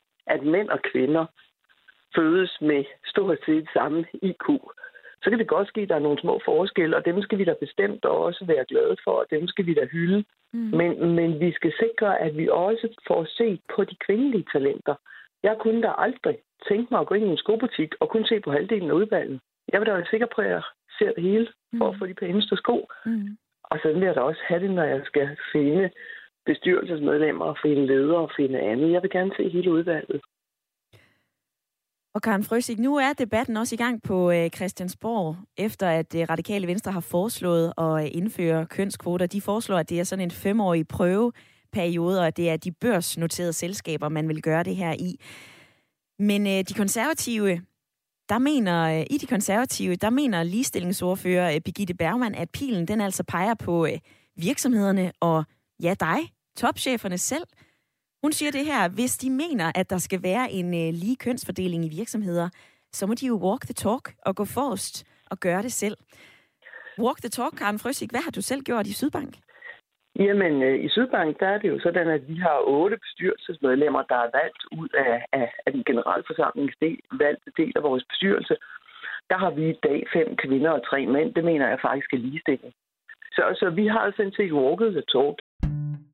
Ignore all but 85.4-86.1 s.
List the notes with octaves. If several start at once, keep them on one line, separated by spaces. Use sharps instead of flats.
D3